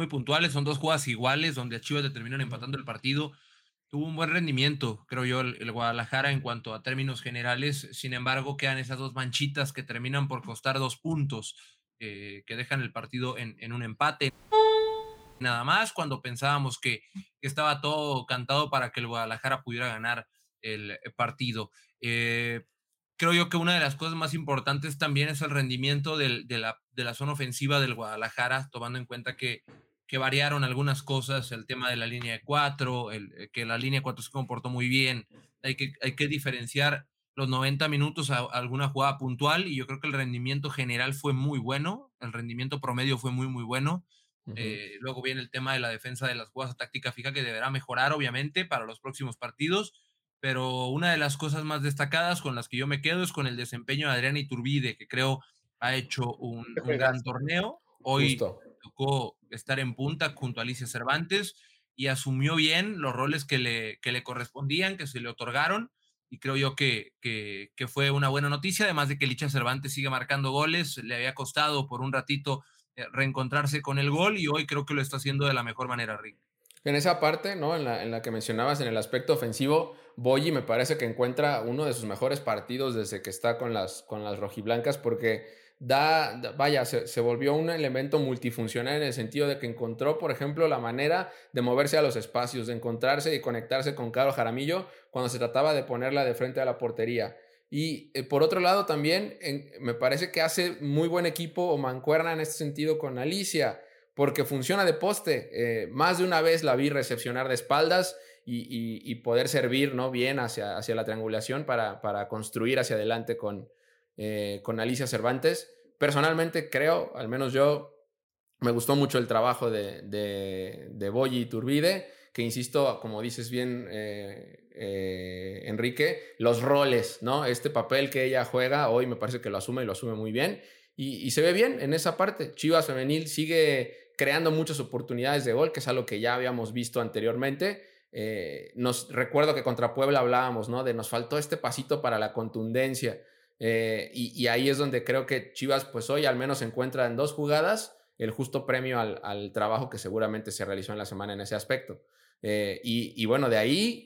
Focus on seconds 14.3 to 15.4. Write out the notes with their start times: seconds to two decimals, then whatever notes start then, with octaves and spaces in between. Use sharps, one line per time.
14.52 A4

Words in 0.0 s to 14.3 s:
muy puntuales, son dos jugadas iguales donde a Chivas le terminan empatando el partido. Tuvo un buen rendimiento, creo yo, el, Guadalajara en cuanto a términos generales. Sin embargo, quedan esas dos manchitas que terminan por costar dos puntos, eh, que dejan el partido en, un empate